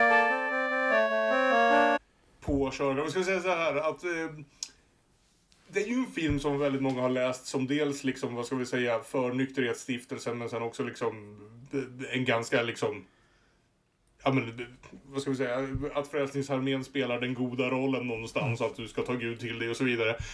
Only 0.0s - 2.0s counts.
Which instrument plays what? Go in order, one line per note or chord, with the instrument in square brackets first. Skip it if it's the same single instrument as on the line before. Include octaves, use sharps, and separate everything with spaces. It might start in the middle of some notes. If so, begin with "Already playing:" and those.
Already playing: [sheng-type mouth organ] A#3 D5
A4
C4
C4
C4
A3 C#5
A3
C4
A#3
D4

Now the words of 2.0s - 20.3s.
på Körgården. Vi ska säga så här att eh, det är ju en film som väldigt många har läst som dels liksom, vad ska vi säga, för nykterhetsstiftelsen men sen också liksom eh, en ganska liksom Ja men, vad ska vi säga? Att Frälsningsarmén spelar den goda rollen någonstans. Att du ska ta Gud till dig och så vidare.